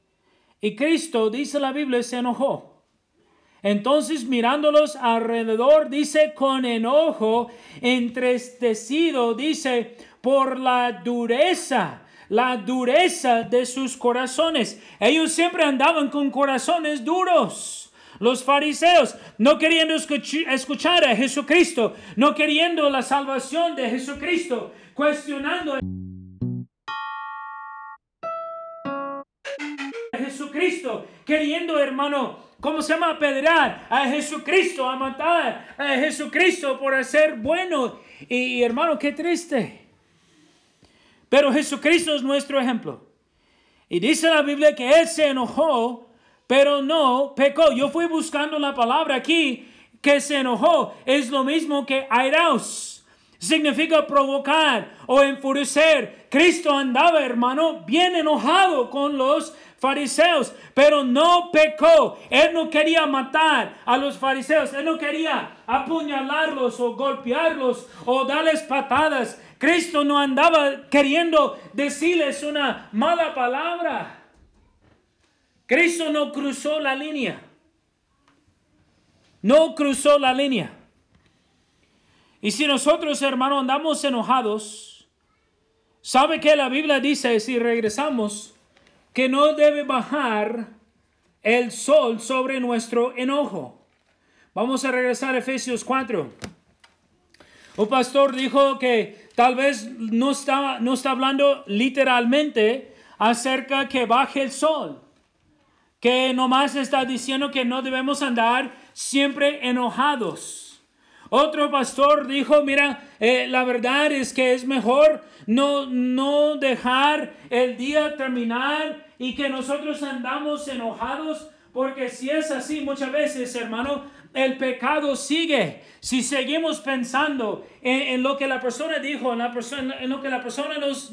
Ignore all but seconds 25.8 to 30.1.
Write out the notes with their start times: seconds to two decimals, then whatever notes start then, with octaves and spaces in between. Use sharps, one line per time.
25.81 F#2
26.41 B2 F#3
26.88 A5 C#6 D6 F6 A#6
28.23 E5
28.85 C#4
29.45 C#5
29.59 D4
29.78 C#4
29.93 A#4